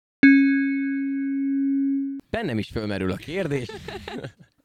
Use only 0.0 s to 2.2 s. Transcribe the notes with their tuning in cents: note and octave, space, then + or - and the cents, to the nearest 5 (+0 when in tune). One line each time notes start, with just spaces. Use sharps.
C#4 -15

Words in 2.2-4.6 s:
Bennem is felmerül a kérdés.